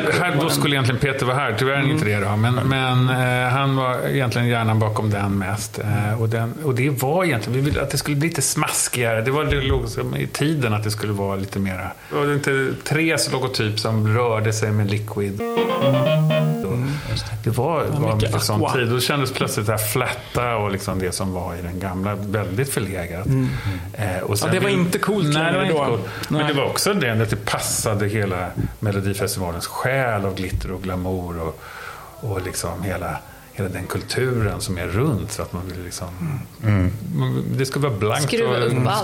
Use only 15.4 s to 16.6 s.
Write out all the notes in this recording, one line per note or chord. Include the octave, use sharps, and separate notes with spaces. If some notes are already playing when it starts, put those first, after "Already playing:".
Already playing: A#3
F#3 A#4
C5
C3 C#5
D5
D#3 D#5
A#3 D#5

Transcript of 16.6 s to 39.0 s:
Och, Det var, var mycket mycket sån tid. Då kändes plötsligt det här flatta och liksom det som var i den gamla väldigt förlegat. Eh, och sen det var vill- inte coolt Nej, det var inte coolt. Men Nej. det var också det att det passade hela Melodifestivalens själ av glitter och glamour och, och liksom hela, hela den kulturen som är runt. Så att man vill liksom, man- Det ska vara blankt Skruva och upp allt.